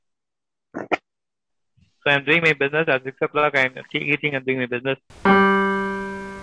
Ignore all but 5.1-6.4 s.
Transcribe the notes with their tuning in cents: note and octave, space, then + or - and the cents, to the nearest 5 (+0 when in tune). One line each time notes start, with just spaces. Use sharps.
G3 -5